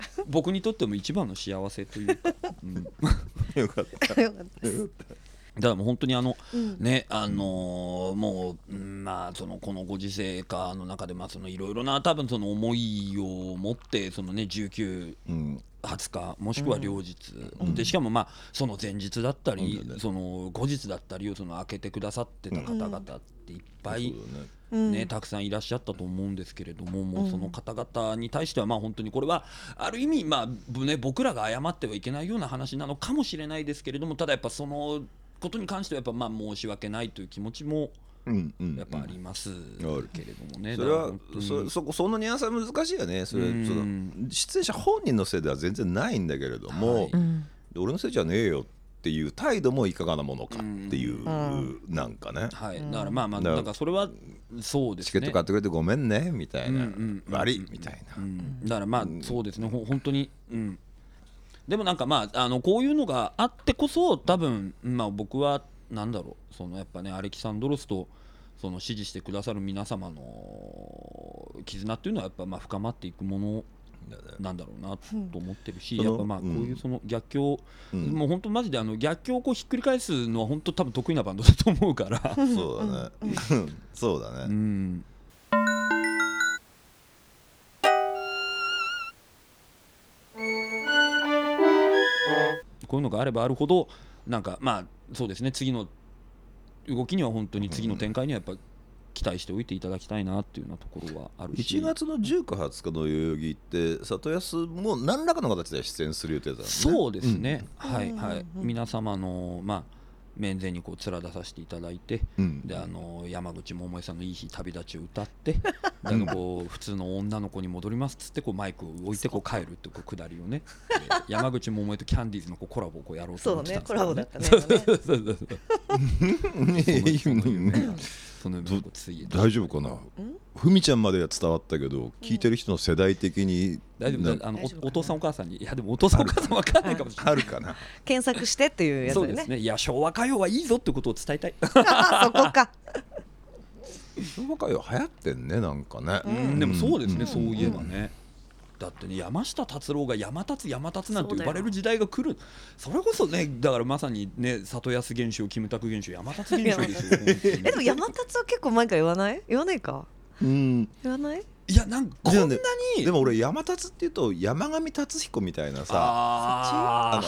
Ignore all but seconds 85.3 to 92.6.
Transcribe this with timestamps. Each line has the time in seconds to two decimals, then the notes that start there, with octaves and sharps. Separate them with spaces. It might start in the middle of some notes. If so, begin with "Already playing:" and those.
85.52 A3
85.67 F#6
85.91 E4
86.04 B6
86.20 F6
86.40 F#6
87.84 G4 D#5 F#5
88.21 F6
90.36 A3 C#7
90.86 D4 F#6
91.24 D4 D5
91.59 D#4 E4 G4 F#5
91.92 B4 G#6 A6
92.26 D3 D#3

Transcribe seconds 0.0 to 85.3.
僕にとっても一番の幸せというか、うん、だかよかった。よかったですらもう本当にあのうん。ねあのーもううんまあそのこのご時世下の中でまあそのいろいろな多分その思いを持ってそのね19うん。20日もしくは両日、でしかもまあその前日だったり、うんその後日だったりをその開けてくださってた方々っていっぱい、そうだねうん。ね、たくさんいらっしゃったと思うんですけれども、もうその方々に対してはまあ本当にこれはある意味まあ、ぶね、僕らが謝ってはいけないような話なのかもしれないですけれどもただやっぱそのことに関してはやっぱまあ申し訳ないという気持ちもやっぱありまする。けれどもね。それはそそこそのニュアンスは難しいよね。それうん。その出演者本人のせいでは全然ないんだけれども、はい。うん。俺のせいじゃねえよっていう態度もいかがなものかっていう、ん。なんかね、はい、だからまあまあだからそれはそうですね。チケット買ってくれてごめんねみたいな、うんうんうん。悪いみたいな、うん。だからまあそうですね。ほ本当に、うん、でもなんかまああのこういうのがあってこそ多分まあ僕はなんだろうそのやっぱねアレキサンドロスとその支持してくださる皆様の絆っていうのはやっぱまあ深まっていくものなんだろうなと思ってるし、やっぱまあこういうその逆境、うん。もう本当マジであの逆境をこうひっくり返すのは本当多分得意なバンドだと思うから、そうだね。そうだうねん、